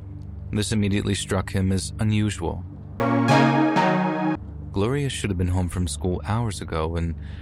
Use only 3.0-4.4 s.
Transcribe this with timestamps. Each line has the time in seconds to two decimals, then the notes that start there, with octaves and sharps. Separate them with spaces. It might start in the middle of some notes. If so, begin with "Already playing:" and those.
Already playing: A#2 A#3 C#4 C#6
3.28 C#3 A#3 D#4 G#5
3.76 D#3 F#3 D#4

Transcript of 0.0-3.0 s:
This immediately struck him as unusual.